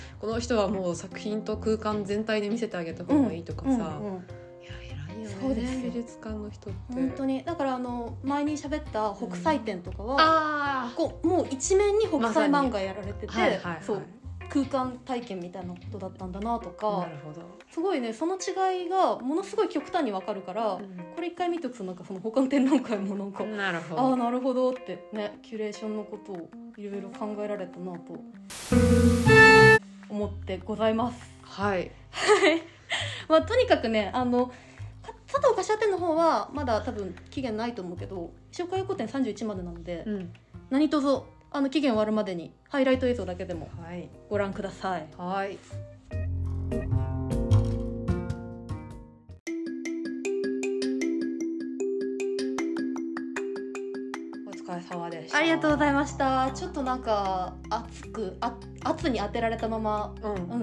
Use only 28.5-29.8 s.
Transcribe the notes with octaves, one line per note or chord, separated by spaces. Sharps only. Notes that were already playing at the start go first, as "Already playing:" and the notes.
F2 A#3 B3
C2 C3 A4 A5